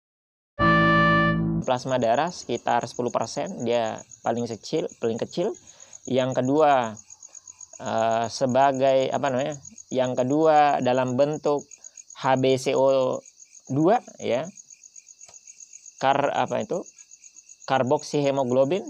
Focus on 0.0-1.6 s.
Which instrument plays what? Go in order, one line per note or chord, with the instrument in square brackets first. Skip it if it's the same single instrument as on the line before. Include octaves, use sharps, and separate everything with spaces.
[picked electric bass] A#1 A2 E3 [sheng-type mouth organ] D5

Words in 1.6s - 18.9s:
plasma darah sekitar 10%, dia paling kecil, paling kecil. Yang kedua uh, sebagai apa namanya? Yang kedua dalam bentuk HbCO2 ya. Kar apa itu? karboksihemoglobin